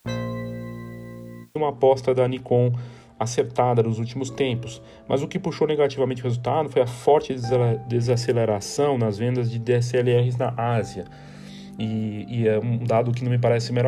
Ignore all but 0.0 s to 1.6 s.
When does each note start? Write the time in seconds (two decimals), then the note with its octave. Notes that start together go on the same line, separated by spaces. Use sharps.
0.05 A#1 A#2 C5 B6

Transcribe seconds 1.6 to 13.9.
uma aposta da Nikon acertada nos últimos tempos. Mas o que puxou negativamente o resultado foi a forte desaceleração nas vendas de DSLRs na Ásia. E, e é um dado que não me parece mero